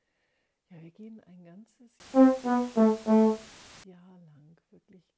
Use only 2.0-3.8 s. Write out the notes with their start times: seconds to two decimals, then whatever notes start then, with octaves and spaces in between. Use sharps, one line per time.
2.15 C4
2.45 B3
2.76 A3
3.07 A3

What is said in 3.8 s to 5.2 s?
Jahr lang wirklich